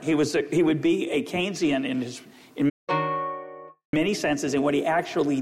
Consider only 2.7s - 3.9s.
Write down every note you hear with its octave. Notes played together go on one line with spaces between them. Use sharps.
D#3 D4 F#4 A#4 C#5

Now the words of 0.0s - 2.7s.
He was a, he would be a Keynesian in his in